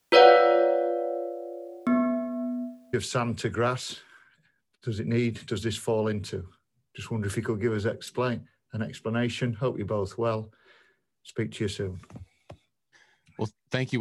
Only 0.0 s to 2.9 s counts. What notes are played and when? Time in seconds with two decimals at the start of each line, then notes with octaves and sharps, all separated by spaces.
0.12 F4 B4 C#5 D5 F5 F#5
1.87 B3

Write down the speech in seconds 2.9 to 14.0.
of sand to grass does it need? Does this fall into? Just wonder if you could give us explain an explanation. Hope you're both well. Speak to you soon. Well, thank you,